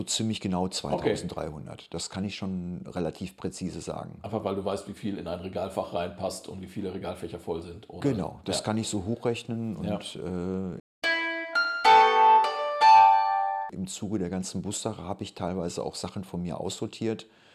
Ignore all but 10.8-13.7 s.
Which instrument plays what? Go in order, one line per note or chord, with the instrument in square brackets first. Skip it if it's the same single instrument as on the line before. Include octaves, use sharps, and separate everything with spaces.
[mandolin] E4
F6
B3 G4 A4 C#6
D5
D5 G5 A5 D6